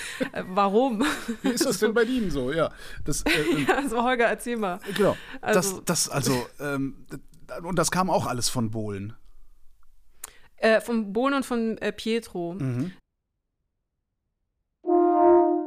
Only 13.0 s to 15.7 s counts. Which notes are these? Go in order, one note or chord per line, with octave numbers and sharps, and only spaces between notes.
D#4 F4